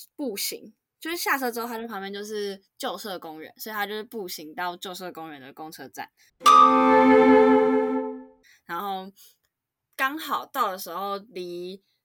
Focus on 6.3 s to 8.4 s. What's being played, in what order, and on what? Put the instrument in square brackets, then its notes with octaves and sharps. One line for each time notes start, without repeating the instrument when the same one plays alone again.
[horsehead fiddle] C4 A4 [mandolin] D6 D#6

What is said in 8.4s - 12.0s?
然后刚好到的时候，离